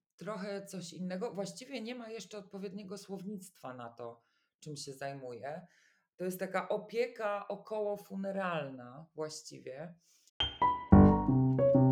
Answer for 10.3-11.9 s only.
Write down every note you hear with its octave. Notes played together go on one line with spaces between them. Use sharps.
G7
B5
G1
A#5
C3
C#5
C3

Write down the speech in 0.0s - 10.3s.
trochę coś innego. Właściwie nie ma jeszcze odpowiedniego słownictwa na to, czym się zajmuję. To jest taka opieka około funeralna właściwie.